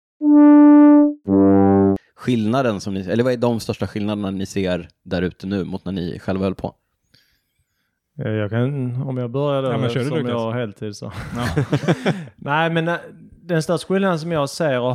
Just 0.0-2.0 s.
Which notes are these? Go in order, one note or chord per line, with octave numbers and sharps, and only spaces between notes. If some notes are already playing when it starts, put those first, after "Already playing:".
D4
G2